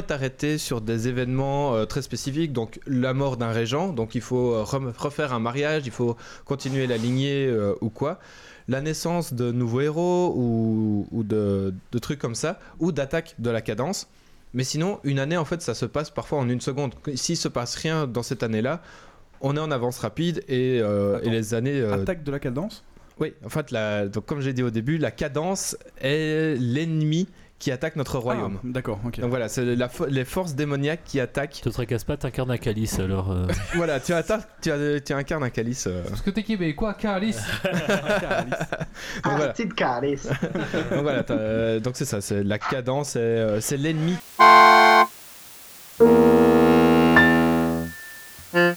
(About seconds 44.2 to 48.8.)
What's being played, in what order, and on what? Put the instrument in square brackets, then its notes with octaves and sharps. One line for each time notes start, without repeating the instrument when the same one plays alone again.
[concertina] A3 F4 F#5 G5 C6
[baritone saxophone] E2 [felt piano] A#3
[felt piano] A6
[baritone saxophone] F3